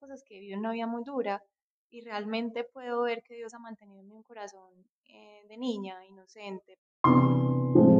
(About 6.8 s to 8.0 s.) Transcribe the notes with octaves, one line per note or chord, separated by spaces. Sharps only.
C3 E3 B3 D4 C6
A2 F3 G#3 C4